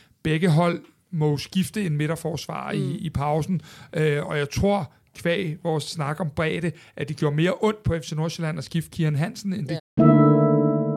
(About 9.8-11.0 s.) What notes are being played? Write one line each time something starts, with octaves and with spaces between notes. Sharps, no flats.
D3 D#3 A3 A#3 E4 E5